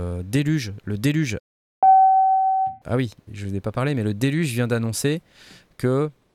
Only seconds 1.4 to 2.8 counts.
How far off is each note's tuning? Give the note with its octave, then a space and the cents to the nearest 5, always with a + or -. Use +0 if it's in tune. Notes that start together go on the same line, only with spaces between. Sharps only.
G5 -45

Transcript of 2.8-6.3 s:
Ah oui, je ne vous ai pas parlé, mais le déluge vient d'annoncer que,